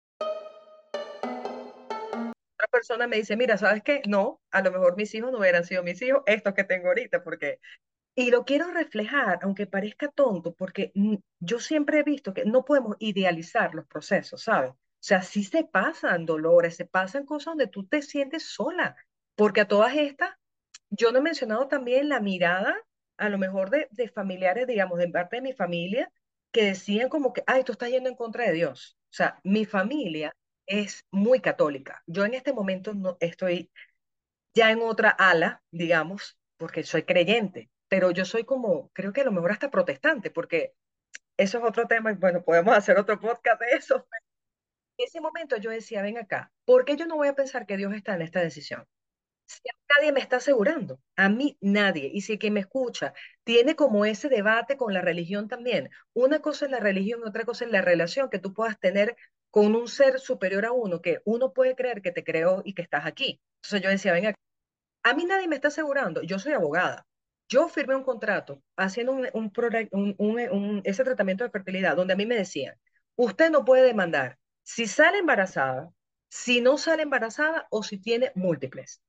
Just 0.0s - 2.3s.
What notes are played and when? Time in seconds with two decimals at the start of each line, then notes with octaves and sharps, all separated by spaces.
0.21 D#5
0.94 D5
1.23 B3
1.45 C5
1.90 A4
2.13 A#3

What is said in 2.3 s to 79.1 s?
Otra persona me dice, mira, ¿sabes qué? No, a lo mejor mis hijos no hubieran sido mis hijos, estos que tengo ahorita, porque y lo quiero reflejar, aunque parezca tonto, porque mm, yo siempre he visto que no podemos idealizar los procesos, ¿sabes? O sea, sí se pasan dolores, se pasan cosas donde tú te sientes sola, porque a todas estas, yo no he mencionado también la mirada, a lo mejor de, de familiares, digamos, de parte de mi familia, que decían como que, ay, tú estás yendo en contra de Dios. O sea, mi familia es muy católica. Yo en este momento no estoy ya en otra ala, digamos, porque soy creyente, pero yo soy como, creo que a lo mejor hasta protestante, porque eso es otro tema y bueno, podemos hacer otro podcast de eso. En ese momento yo decía, ven acá, ¿por qué yo no voy a pensar que Dios está en esta decisión? Si nadie me está asegurando, a mí nadie, y si que me escucha tiene como ese debate con la religión también, una cosa es la religión y otra cosa es la relación que tú puedas tener con un ser superior a uno, que uno puede creer que te creó y que estás aquí. Entonces yo decía, ven acá, a mí nadie me está asegurando, yo soy abogada. Yo firmé un contrato haciendo un, un- un- un- ese tratamiento de fertilidad donde a mí me decían, usted no puede demandar si sale embarazada, si no sale embarazada o si tiene múltiples.